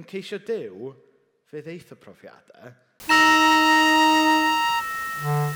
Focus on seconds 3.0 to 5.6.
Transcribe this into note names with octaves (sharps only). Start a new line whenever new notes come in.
D#4 A#5 E6 A#6 E7
D3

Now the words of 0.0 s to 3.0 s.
ni'n ceisio Dyw, fe ddeith y profiadau.